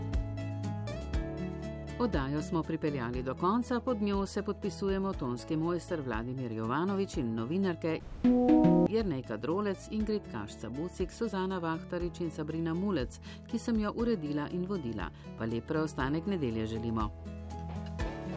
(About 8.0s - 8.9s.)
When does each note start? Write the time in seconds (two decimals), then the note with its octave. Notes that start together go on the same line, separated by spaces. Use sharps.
8.24 B3
8.49 D#4
8.64 F3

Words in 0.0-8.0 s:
Oddajo smo pripeljali do konca, pod njo se podpisujemo tonski mojster Vladimir Jovanovič in novinarke